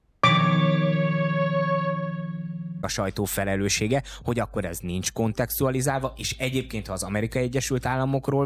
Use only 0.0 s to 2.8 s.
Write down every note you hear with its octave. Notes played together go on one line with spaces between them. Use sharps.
B2 D#3 F3 C#5 D6 B6